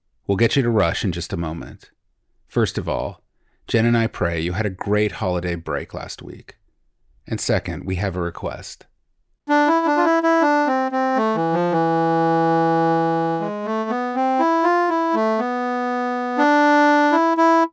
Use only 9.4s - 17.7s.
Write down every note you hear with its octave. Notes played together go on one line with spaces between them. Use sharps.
D4
E4
D4
F4
E4
E4
D4
C4
C4
A3
E3
F3
E3
G#3
A3
B3
C4
E4
F4
E4
A3
B3
D4
E4
E4